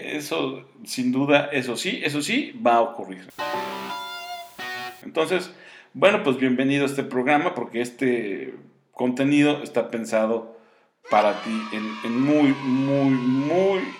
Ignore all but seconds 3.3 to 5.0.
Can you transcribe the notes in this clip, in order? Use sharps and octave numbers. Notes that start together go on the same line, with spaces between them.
D#4 F#4 D5 A5 C6
C2 G3 F#4 C#5 A5
C#5 B5
F5 B5
B3 F#4